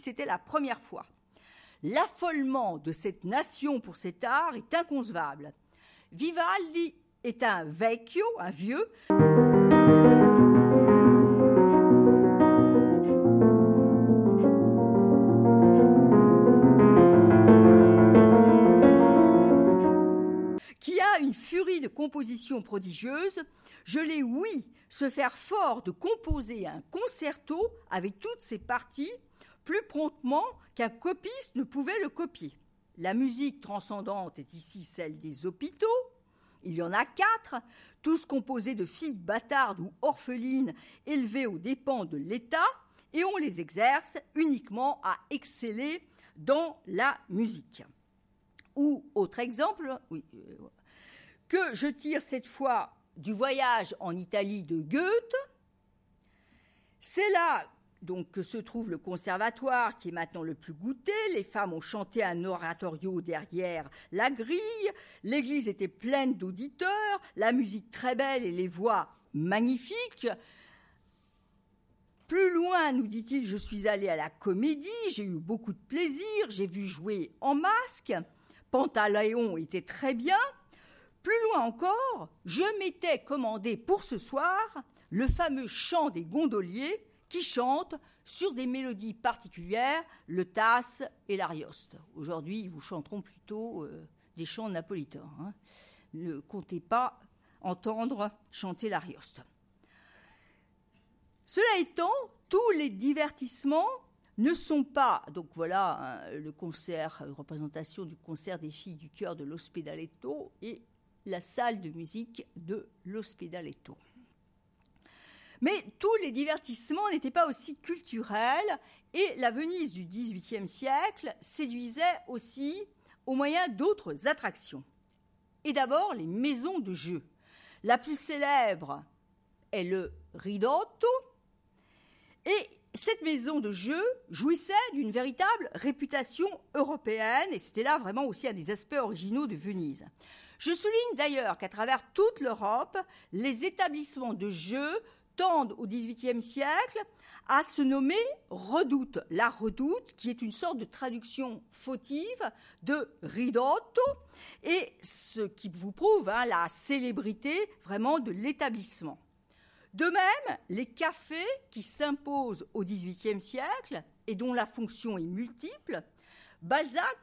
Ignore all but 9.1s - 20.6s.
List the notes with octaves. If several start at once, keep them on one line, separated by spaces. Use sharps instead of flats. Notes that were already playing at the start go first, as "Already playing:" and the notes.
Already playing: G3 D#4
D#3
B3
G3
D#4
D#3
B3
G#3
B2
B2
C4
G#3
B2
B2
C4
F#3
D#4
B2
B3
F#3
D#4
B2
B3
F3
C4
A#2
A3
F3
C4
A#2
A3
G3
C#4
A#2
A#3
G3
C#4
A#2
A#3
F3
B3
C3
G#3
F3
B3
C3
G#3
F3
A2
A2
A3
F3
A2
A2
A3
A#3
E4
F3
C#4
A#3
E4
F3
C#4
F#3
D#4